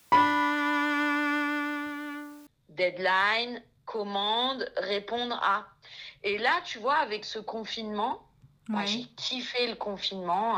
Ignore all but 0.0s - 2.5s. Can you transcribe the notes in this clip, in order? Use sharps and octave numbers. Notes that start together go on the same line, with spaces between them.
D4 B5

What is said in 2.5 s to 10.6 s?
deadline, commande, répondre à. Et là, tu vois, avec ce confinement, Ouais. j'ai kiffé le confinement.